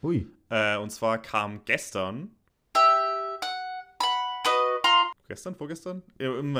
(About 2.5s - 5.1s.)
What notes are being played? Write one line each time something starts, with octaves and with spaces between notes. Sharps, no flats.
G4 E5
F#5
F#5 B5
F#4 B4 D#5
F4 A#5 C6